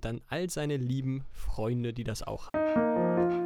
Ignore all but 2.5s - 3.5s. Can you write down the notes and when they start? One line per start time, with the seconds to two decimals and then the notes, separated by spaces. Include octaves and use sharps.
2.54 D#4
2.76 A#3
2.96 F3
3.17 F4